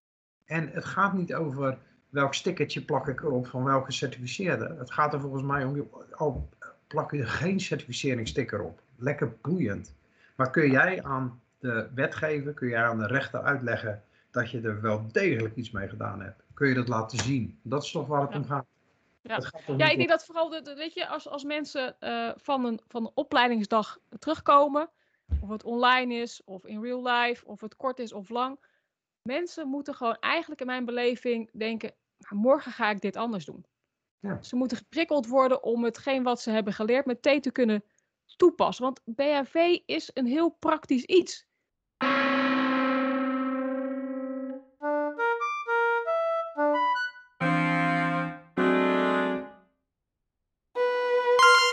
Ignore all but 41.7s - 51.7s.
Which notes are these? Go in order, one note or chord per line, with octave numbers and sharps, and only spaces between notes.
C4 C#4 C#5
D4
A#4
D6
A#4
E5
D4
B5
F#6
E3 F3 C4 D4
F#3 G#3 A3 C4 D4 F#4
B4
C6 F6